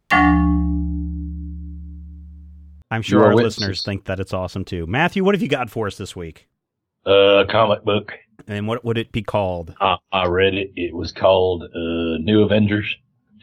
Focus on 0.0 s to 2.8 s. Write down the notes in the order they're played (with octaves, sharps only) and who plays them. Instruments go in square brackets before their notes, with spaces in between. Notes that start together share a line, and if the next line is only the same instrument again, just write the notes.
[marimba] D2 F3 G#3 D4 C#6 A#6